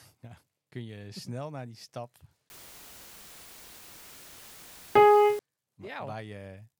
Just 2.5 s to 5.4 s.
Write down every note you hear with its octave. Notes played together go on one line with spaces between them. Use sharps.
G#4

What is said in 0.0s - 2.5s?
Ja, kun je snel naar die stap